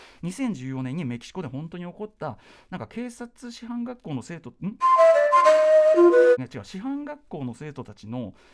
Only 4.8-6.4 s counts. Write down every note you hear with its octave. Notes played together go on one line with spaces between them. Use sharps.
C6
E5
D5
C6
D#5
F4
B4